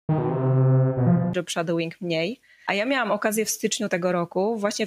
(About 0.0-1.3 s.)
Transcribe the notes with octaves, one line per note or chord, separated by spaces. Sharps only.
D#3
B2
C3
B2
F3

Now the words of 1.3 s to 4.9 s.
job shadowing mniej. A ja miałam okazję w styczniu tego roku właśnie